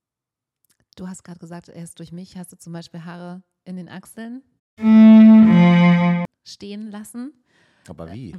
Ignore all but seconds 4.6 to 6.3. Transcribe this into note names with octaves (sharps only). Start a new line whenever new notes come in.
A3
F3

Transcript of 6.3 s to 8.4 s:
stehen lassen. Aber wie?